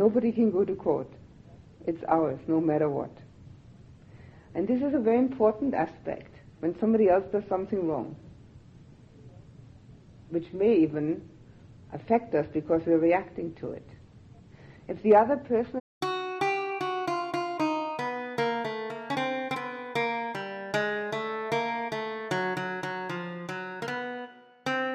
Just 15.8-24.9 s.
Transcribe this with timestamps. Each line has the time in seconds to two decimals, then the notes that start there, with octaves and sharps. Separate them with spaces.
16.02 F#4
16.41 G4
16.81 F#4
17.07 F4
17.34 F4
17.59 D#4
17.99 B3
18.38 A#3
18.64 A3
18.90 A#3
19.10 C#4
19.17 C4
19.51 C4
19.56 B3
19.95 A#3
20.35 G3
20.74 G#3
21.12 A3
21.52 A#3
21.92 A3
22.31 F#3
22.57 F#3
22.83 F#3
23.09 F3
23.49 F#3
23.82 A#3
23.88 B3
24.66 C4